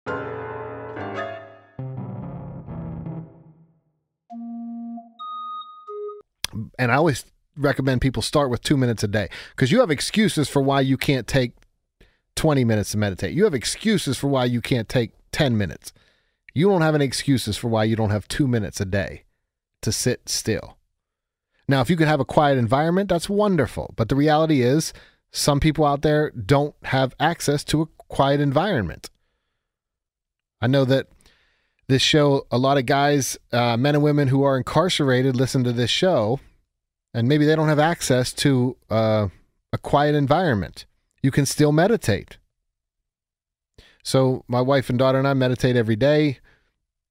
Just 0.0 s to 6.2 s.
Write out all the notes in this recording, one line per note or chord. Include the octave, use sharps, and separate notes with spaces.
D#1 F2 C#3 B4 C6 F6
G#1 D4 G4 F5
C#5 E5 F5 D#6 G#6 A6
C3
A2 C3 F#3 G3
E1 A1 C#3 F3
F1 C2 A#2 E3
C3 D#3 E3
A#3
D#6
G#4